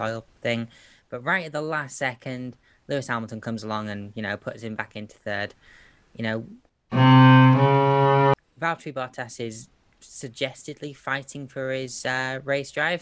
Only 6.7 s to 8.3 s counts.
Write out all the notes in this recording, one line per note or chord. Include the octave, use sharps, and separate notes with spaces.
C3
C#3